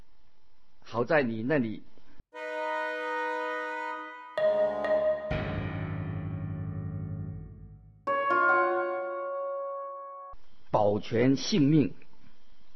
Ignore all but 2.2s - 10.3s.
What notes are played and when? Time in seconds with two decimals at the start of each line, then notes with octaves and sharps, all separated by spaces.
2.34 D#4 B4 D#5
4.38 D2 G#3 D#5
4.84 D#5
5.30 G#1 F#2 A2 D3
8.07 C#5
8.30 F4
8.49 F#5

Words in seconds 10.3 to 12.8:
保全性命。